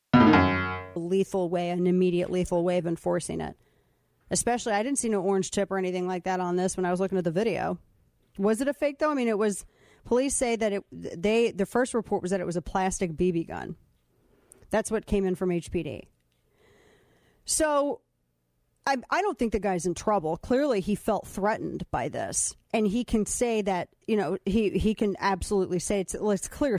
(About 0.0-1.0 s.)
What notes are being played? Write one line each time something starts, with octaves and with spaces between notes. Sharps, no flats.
B2
A2
D#3
F#2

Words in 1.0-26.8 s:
lethal way, an immediate lethal way of enforcing it. Especially, I didn't see no orange tip or anything like that on this when I was looking at the video. Was it a fake though? I mean, it was. Police say that it. They the first report was that it was a plastic BB gun. That's what came in from HPD. So I, I don't think the guy's in trouble. Clearly, he felt threatened by this, and he can say that you know he he can absolutely say it's it's clear